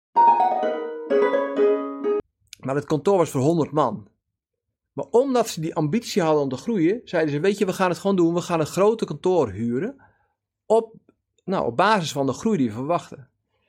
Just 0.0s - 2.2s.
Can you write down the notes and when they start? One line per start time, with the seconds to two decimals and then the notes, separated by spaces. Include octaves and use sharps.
0.15 F4 B4 A#5
0.27 G#5
0.40 F#5
0.51 D#5
0.63 D#4 A#4 B4
1.10 C#4 G#4 B4 C#5
1.22 B4
1.33 C#5
1.56 C#4 G#4 B4 D#5
2.04 D#4 G#4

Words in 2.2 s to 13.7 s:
Maar het kantoor was voor 100 man. Maar omdat ze die ambitie hadden om te groeien, zeiden ze: Weet je, we gaan het gewoon doen. We gaan een grote kantoor huren. Op, nou, op basis van de groei die we verwachten.